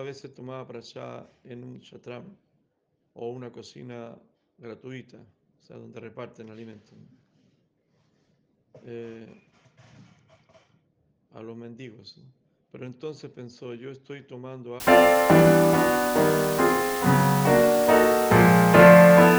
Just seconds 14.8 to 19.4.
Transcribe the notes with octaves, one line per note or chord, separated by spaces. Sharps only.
C4 F4 A4 D5 F5
E3 G3 B3 D4
B3 D4 F#4
D#3 G3 B3
C4 F4 G#4
C#3 F#3 B3
A#3 D4 F#4
A#3 D#4 F#4 A4
A#2 F3 G#3
D3 F3 A3 D4 F4
B3 E4 A4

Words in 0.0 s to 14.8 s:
veces tomaba prashada en un shatram o una cocina gratuita, o sea, donde reparten alimentos. Eh, a los mendigos. Pero entonces pensó, yo estoy tomando